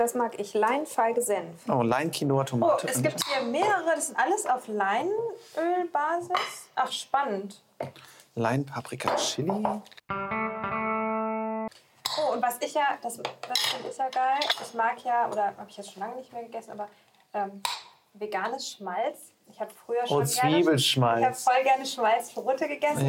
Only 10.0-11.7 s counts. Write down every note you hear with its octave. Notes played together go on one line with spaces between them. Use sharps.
G3
A3
G3
A3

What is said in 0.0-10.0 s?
Das mag ich. Lein, feige Senf. Oh, Lein, Quinoa, Oh, Tomate. es gibt hier mehrere, das sind alles auf Leinölbasis. Ach, spannend. Lein, Paprika, Chili.